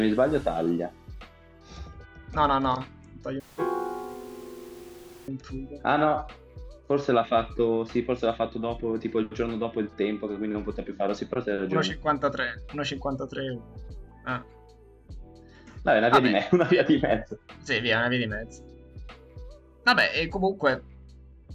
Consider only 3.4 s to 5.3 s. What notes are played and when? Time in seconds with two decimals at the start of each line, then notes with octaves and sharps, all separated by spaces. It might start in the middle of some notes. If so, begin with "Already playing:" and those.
3.58 B3 C4 F4 F#4 G#4 B4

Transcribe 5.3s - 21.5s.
un tubo. Ah no, forse l'ha fatto, sì, forse l'ha fatto dopo, tipo il giorno dopo il tempo, che quindi non poteva più farlo, sì, però c'è ragione. 1,53, 1,53. Ah. Vabbè, una via, Vabbè. Di me- una via di mezzo. Sì, via, una via di mezzo. Vabbè, e comunque